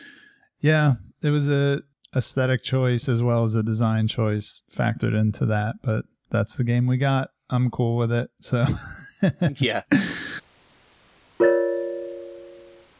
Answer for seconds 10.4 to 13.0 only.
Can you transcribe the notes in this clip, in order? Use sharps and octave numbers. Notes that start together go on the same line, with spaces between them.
F4 A#4 C#5 D5 A6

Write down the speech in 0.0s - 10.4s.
yeah, it was a aesthetic choice as well as a design choice factored into that, but that's the game we got. I'm cool with it. So yeah.